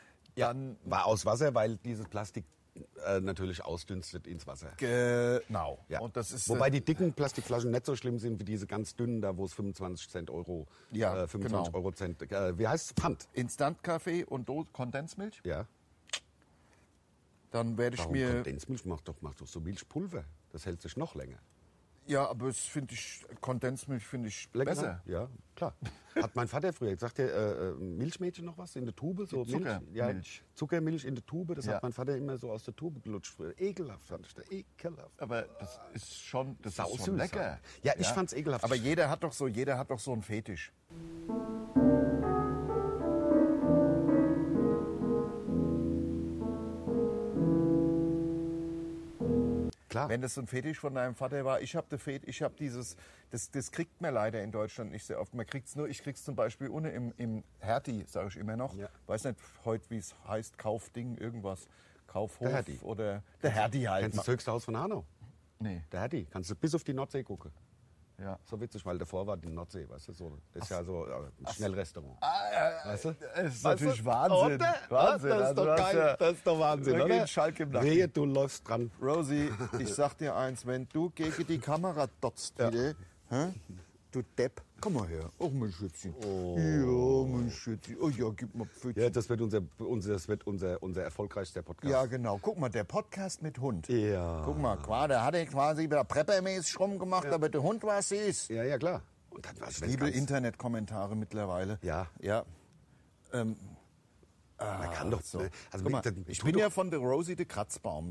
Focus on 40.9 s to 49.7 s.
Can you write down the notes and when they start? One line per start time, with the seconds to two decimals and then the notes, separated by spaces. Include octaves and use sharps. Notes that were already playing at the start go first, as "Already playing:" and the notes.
Already playing: E3
41.29 A3
41.75 D2 C3 D#3 C4 D4
42.22 F#4 G#4
42.69 G4 A4
43.00 D4 E4
43.20 D4
43.31 C#4 D#4
43.61 D#2 C#3 E3 C4 D4
44.08 C#4 D#4
44.55 G#3 A#3
45.01 G#3 A#3
45.48 E2 C#3 E3 G#3
46.41 A3
46.87 G#3 A#3
47.33 D2 C#3 E3
49.20 E2 B2 G#3 A#3